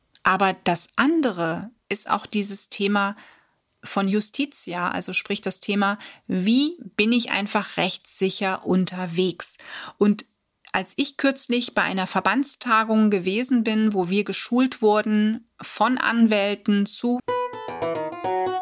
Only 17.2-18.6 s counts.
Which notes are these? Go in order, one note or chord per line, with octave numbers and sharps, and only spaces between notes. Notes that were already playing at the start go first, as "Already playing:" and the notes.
B4
A4
E2
E3
D#3
F4
F#3
F#4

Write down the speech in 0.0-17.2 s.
Aber das andere ist auch dieses Thema von Justitia, also sprich das Thema, wie bin ich einfach rechtssicher unterwegs? Und als ich kürzlich bei einer Verbandstagung gewesen bin, wo wir geschult wurden von Anwälten zu